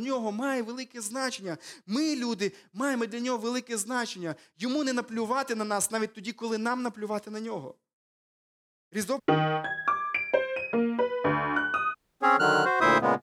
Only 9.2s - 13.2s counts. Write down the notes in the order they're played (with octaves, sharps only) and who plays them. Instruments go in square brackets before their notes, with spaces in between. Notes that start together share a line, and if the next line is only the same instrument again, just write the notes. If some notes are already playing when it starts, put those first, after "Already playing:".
[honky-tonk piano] D#3
G#6
D6
D7
C5
D#7
A#3
B4
D2
F#6
D#6
[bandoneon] C4 C#4 G#4 C#5
D3 D#3 F#3 F6 F#6
F#4 C5
D2 A#2 E4 C5 E5 D#6
A#2 C#3 G#3 B3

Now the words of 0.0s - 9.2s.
нього має велике значення. Ми, люди, маємо для нього велике значення. Йому не наплювати на нас навіть тоді, коли нам наплювати на нього. Різдво